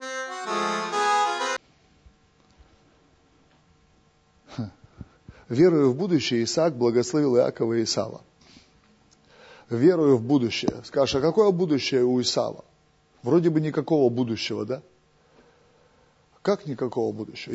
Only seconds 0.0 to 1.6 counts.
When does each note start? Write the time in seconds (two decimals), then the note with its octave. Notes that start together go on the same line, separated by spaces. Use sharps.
0.01 C4
0.29 F#4
0.46 F3 G#3 A3
0.93 B3 G#4
1.26 F4
1.39 C4 B4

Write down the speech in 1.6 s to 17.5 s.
Верую в будущее, Исаак благословил Иакова и Исава верую в будущее. Скажешь, а какое будущее у Исава? Вроде бы никакого будущего, да? Как никакого будущего?